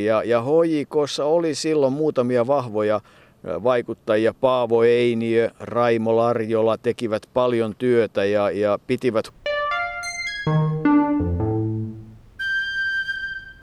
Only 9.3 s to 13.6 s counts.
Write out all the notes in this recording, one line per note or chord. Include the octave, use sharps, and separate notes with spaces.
D5
F5
C7
G#6
D#3
D4
F2
A2
G6